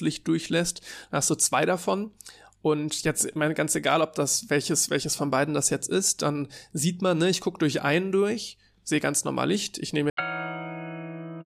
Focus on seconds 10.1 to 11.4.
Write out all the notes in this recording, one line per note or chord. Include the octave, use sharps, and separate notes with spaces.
E3 D#4 C#5 F#5 F6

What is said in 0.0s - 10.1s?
Licht durchlässt. Da hast du zwei davon. Und jetzt, ich meine, ganz egal, ob das welches, welches von beiden das jetzt ist, dann sieht man, ne, ich gucke durch einen durch sehe ganz normal Licht, ich nehme